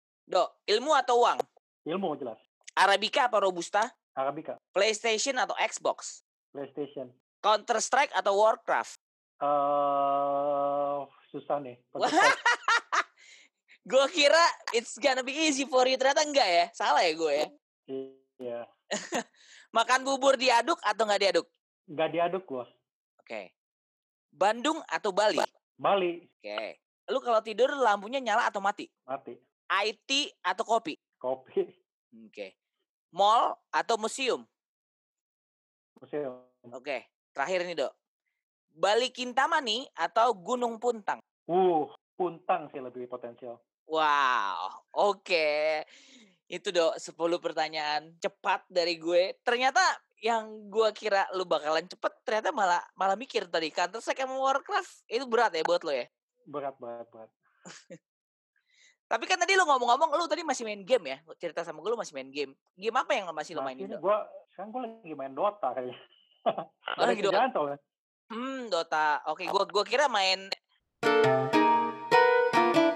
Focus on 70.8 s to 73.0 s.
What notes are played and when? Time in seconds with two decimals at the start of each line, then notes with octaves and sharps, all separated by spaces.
71.03 A#3 D4 A4
71.24 C3
71.53 A#3 D#4 G#4
72.12 A#4 B4 F#5
72.53 A#3 B3 F4
72.74 D4 E4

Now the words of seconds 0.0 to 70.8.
Dok, ilmu atau uang? Ilmu jelas. Arabica atau robusta? Arabica, PlayStation atau Xbox? PlayStation. Counter Strike atau Warcraft? Eh susah nih. Gue kira it's gonna be easy for you, ternyata enggak ya? Salah ya gue ya? Iya. Makan bubur diaduk atau nggak diaduk? Nggak diaduk gua. Oke. Bandung atau Bali? Bali Oke. Lu kalau tidur lampunya nyala atau mati? mati. IT atau kopi? Kopi. Oke. Mall atau museum? Museum. Oke. Terakhir nih, Dok. Bali Kintamani atau Gunung Puntang? Uh, puntang sih lebih potensial. Wow. Oke. Itu, Dok, 10 pertanyaan cepat dari gue. Ternyata yang gue kira lu bakalan cepet ternyata malah malah mikir tadi Counter Strike sama Warcraft itu berat ya buat lo ya. Berat, berat, berat. Tapi kan tadi lu ngomong-ngomong lu tadi masih main game ya. Cerita sama gue lu masih main game. Game apa yang masih lu Masih mainin, gua sekarang gua lagi main Dota kayaknya. Oh, lagi Dota. soalnya. Hmm, Dota. Oke, gua gua kira main